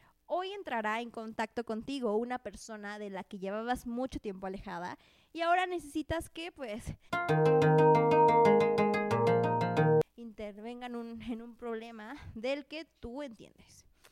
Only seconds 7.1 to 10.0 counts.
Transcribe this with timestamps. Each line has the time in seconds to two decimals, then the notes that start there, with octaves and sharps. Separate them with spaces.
7.13 F4
7.29 D#3
7.45 C4
7.62 D#3
7.78 D#4
7.95 A#3
8.11 D#4
8.28 A#3
8.45 G#3
8.60 G#3
8.78 G#3
8.94 G#4
9.11 A#2
9.27 F3
9.43 D#4
9.61 F3
9.77 D#3